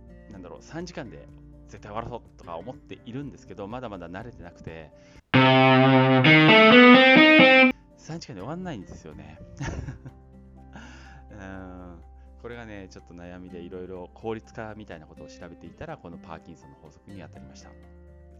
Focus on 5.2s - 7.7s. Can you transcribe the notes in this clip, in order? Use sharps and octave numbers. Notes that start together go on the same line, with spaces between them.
C3
D#3
A3
B3
C4
D#4
C4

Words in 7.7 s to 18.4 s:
3時間で終わんないんですよね。うんこれがね、ちょっと悩みでいろいろ効率化みたいなことを調べていたら、このパーキンソンの法則に当たりました。